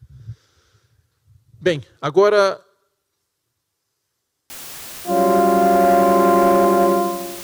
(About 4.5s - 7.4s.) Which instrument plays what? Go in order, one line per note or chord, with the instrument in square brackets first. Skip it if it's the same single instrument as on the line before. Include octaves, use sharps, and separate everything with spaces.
[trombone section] F#3 G3 C#4 F4